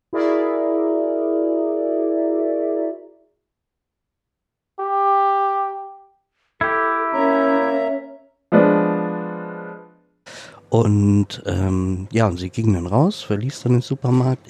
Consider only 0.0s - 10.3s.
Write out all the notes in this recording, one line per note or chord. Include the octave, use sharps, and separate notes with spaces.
E4 F#4 G#4 A#4 D5 E5
G4
E4 G4 A4
A#3 C#4 C#5 E5 A#5
F3 G#3 B3 D4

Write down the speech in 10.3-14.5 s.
Und ähm, ja, und sie ging dann raus, verließ dann den Supermarkt.